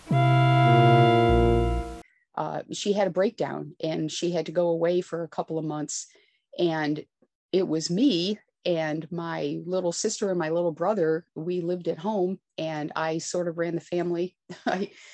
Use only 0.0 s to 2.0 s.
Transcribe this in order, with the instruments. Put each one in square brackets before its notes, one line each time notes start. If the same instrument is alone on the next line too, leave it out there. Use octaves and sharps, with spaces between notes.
[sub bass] C3 [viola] E4 F5
[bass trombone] A#2
[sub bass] A#1